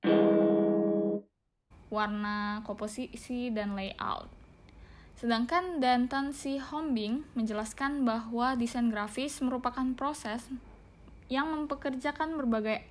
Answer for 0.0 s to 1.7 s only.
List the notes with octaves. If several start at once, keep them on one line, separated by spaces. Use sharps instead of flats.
G2 E3 G#3